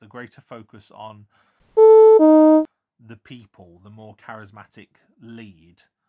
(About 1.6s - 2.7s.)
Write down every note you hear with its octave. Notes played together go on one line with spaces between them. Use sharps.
A4
D#4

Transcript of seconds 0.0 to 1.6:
The greater focus on